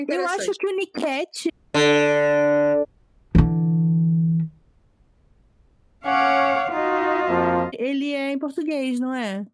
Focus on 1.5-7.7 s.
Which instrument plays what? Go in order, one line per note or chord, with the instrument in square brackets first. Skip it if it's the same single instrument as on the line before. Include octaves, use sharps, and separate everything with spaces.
[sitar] D3
[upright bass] D3 E3
[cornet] C#4 [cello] C#5 F5 [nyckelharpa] F#5 D6
[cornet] D#4 [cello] F4 D#5 [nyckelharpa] F#4
[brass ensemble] F2 F3 [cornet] A#3